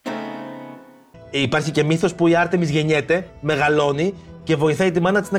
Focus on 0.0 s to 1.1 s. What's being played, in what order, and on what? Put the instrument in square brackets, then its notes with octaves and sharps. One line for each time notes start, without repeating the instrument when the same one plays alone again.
[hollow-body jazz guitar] C#3 F3 A3 B3 C4 D#4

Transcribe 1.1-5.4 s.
Ε, Υπάρχει και μύθος που η Άρτεμις γεννιέται, μεγαλώνει και βοηθάει τη μάνα της να